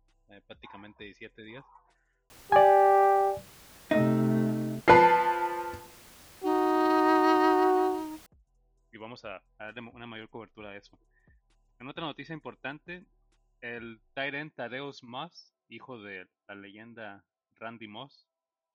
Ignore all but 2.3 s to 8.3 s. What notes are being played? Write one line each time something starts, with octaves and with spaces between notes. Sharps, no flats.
G4 D5 G#5
C3 A3 D#4
F3 B4 A5 C7
D#4 F#4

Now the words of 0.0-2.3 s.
eh, prácticamente 17 días.